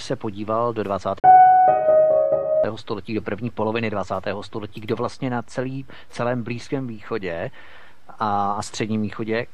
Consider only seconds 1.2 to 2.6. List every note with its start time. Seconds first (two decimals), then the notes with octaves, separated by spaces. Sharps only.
1.24 F#5
1.68 D#5
1.88 D#5
2.10 C#5
2.32 D#5